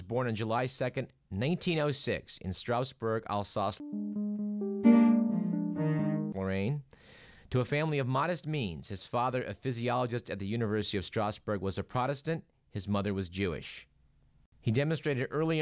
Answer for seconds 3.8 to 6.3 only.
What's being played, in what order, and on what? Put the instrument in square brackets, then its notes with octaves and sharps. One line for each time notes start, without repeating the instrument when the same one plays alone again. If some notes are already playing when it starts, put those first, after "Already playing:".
Already playing: [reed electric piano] D4
G#3
G#3
G#3
G4
[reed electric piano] G#3 [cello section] A#3 D4
[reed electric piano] G#3
[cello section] F3 [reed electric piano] G#3
[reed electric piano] D4
[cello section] D#3 [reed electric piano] D4
[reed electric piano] G#3